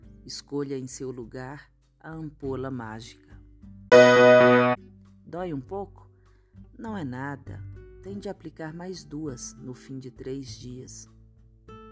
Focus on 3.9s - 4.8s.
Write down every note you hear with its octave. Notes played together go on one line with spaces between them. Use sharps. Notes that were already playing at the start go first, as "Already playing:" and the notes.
B2 B4 D#5
B2
B2